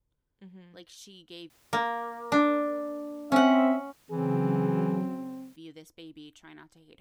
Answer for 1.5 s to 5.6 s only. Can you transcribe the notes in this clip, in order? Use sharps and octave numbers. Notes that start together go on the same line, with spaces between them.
A#3
D4
C4 C#4 E5 F#5
C#3 E3 F#3 C4 G#4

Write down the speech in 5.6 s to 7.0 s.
you this baby, try not to hate